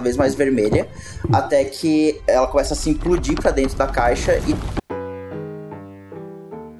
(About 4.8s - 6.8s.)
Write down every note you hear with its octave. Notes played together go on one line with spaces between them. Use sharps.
F#2 B4
D#3 G#3
G2
E3 G3
D#2 A4